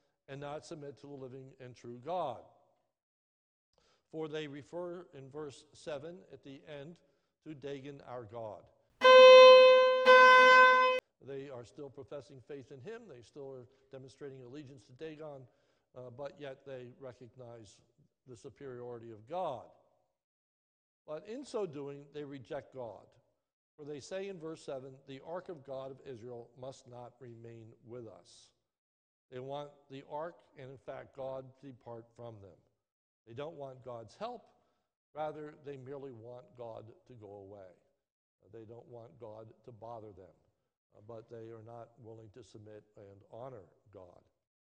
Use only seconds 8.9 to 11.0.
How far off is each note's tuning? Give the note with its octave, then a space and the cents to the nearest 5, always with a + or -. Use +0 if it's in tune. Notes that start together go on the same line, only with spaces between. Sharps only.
C5 -30
C5 -45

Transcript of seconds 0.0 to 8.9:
and not submit to the living and true God. For they refer in verse 7 at the end to Dagon our God.